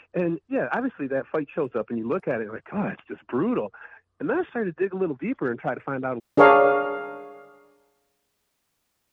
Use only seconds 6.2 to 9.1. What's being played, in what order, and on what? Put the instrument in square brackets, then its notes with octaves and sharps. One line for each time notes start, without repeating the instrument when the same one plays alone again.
[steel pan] D4 G#4 A#4 C#5 F5